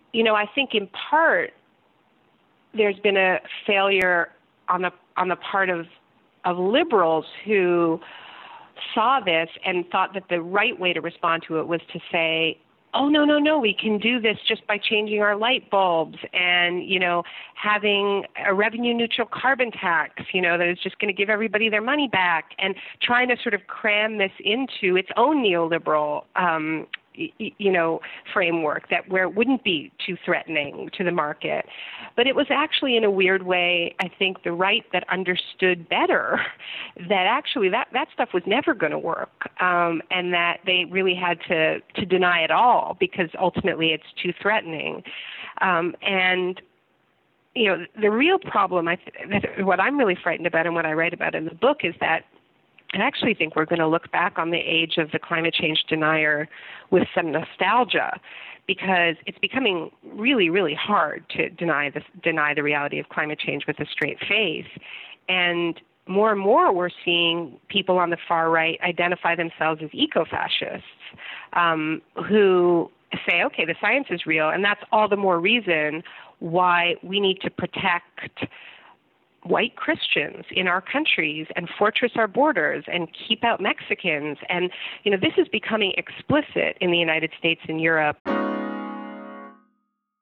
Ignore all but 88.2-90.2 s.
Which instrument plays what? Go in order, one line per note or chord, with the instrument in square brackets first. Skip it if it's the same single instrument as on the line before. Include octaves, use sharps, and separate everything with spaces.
[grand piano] G#3 B3 C#4 D#4 F4